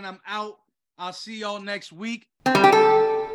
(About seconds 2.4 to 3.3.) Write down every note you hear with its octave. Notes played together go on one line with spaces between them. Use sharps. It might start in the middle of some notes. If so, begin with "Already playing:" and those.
C4
G3
G4
A4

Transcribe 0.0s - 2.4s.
I'm out. I'll see y'all next week.